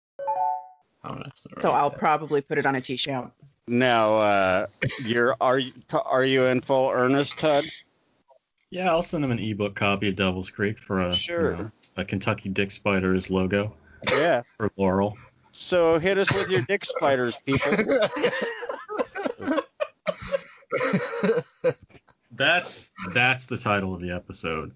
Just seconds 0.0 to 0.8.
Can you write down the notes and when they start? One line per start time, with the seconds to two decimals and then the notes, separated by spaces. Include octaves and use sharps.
0.19 C#5
0.27 A5
0.36 F#5